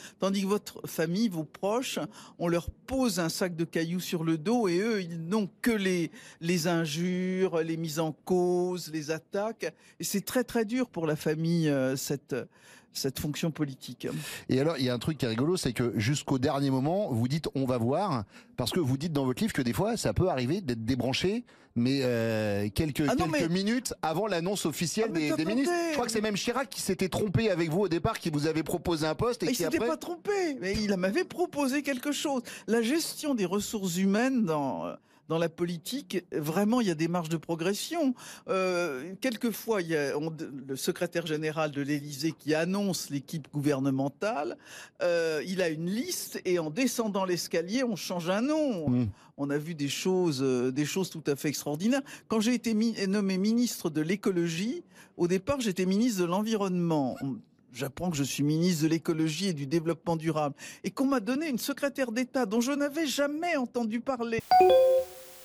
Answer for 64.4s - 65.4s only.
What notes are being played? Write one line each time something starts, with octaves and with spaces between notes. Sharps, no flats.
F#5
F#4
C5